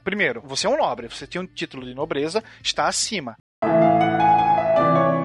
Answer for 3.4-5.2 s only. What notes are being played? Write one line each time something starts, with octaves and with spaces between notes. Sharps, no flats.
A2 E3 E5
F5
F#5
G#5
G#5
E5
C3 E3 D5
C#5